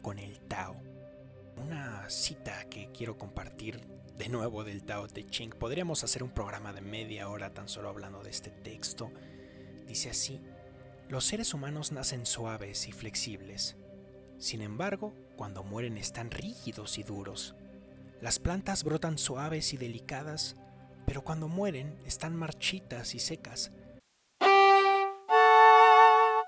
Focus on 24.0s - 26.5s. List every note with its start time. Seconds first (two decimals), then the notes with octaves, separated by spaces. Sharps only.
24.41 G4 G5
25.30 A4 F#5 A5 C#6